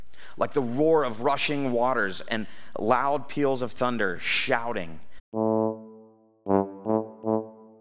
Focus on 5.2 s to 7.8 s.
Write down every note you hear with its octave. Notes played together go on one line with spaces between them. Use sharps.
A2
G2
A2
A2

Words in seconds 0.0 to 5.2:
like the roar of rushing waters and loud peals of thunder, shouting.